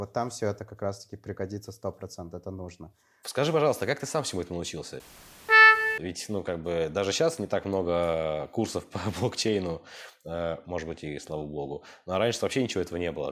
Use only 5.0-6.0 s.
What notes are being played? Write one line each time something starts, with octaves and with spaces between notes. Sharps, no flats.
A4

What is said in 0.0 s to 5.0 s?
Вот там все это как раз-таки пригодится 100%, это нужно. Скажи, пожалуйста, как ты сам всему этому научился?